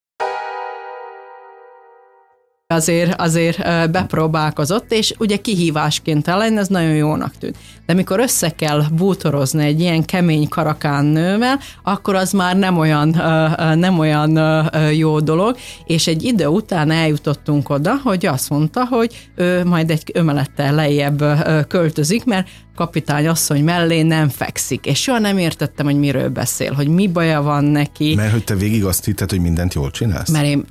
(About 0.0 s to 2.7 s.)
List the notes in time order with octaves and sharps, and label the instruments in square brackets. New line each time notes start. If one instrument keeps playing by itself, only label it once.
[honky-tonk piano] G4 A#4 B4 D#5 F#5 G#5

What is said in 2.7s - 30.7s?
azért, azért bepróbálkozott, és ugye kihívásként ellen ez nagyon jónak tűnt. De mikor össze kell bútorozni egy ilyen kemény karakán nővel, akkor az már nem olyan nem olyan jó dolog, és egy idő után eljutottunk oda, hogy azt mondta, hogy ő majd egy ömelettel lejjebb költözik, mert kapitány asszony mellé nem fekszik, és soha nem értettem, hogy miről beszél, hogy mi baja van neki. Mert hogy te végig azt hitted, hogy mindent jól csinálsz? Mert én